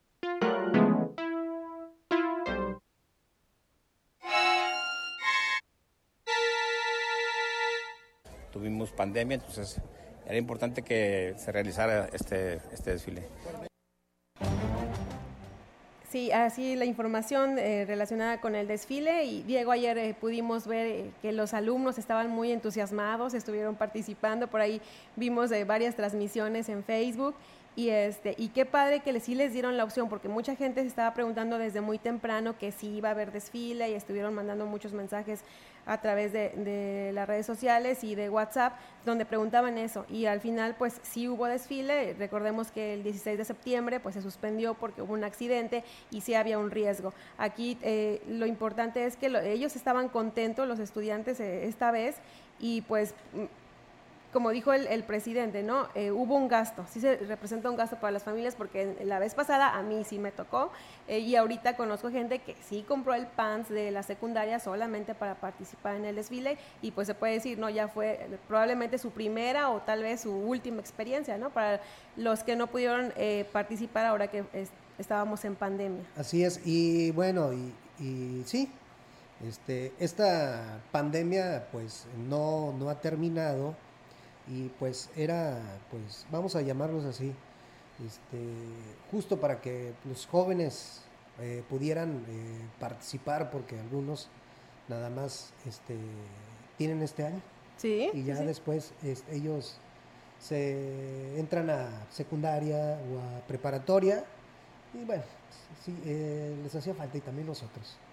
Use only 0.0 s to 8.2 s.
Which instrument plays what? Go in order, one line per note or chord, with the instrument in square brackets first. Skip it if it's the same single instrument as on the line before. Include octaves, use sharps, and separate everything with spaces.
[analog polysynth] F4
F#3 G3 A3 F4 A#4 F#6
C#3 E3 F3 G#3 A3 B3
E4
E4 F4
B1 G3 C5
[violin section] F4 D#5 F#5 G#5 E6
F6
A5 C6 G#6 A#6 C#7
[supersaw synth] A#4 A5 B6